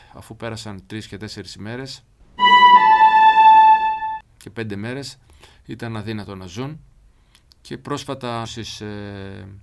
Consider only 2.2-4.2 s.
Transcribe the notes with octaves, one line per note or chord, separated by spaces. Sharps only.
B5
A5